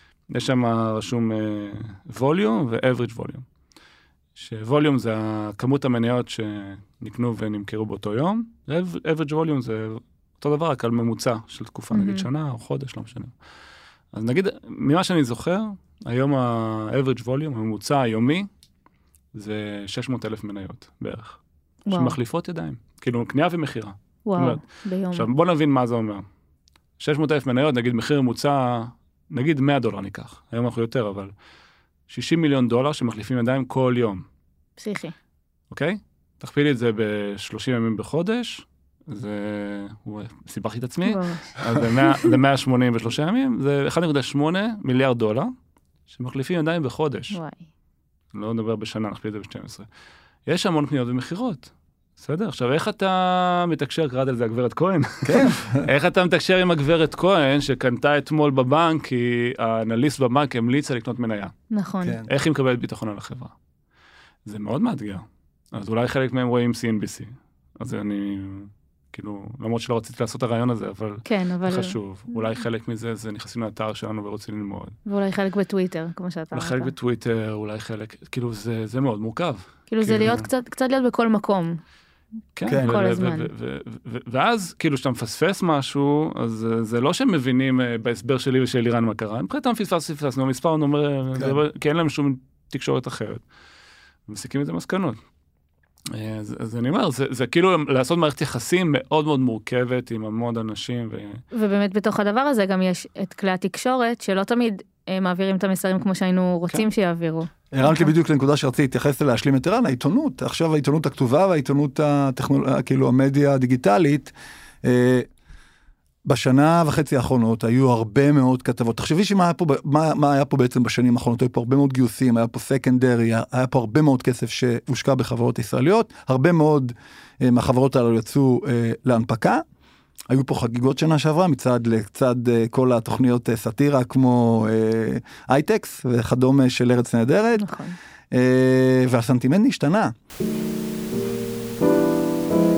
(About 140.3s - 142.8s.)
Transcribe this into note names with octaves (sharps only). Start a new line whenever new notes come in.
D#3 F#3 A3
A#2 G3 A#3
E3 G3 B3 D4 F4
F3 G#3 B3 E4